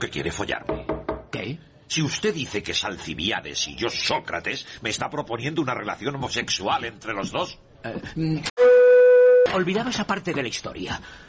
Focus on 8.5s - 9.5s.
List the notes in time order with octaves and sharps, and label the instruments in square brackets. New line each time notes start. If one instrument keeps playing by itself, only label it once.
[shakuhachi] B4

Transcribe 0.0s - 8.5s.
que quiere follarme. ¿Qué? Si usted dice que es Alcibiades y yo Sócrates, ¿me está proponiendo una relación homosexual entre los dos? Eh,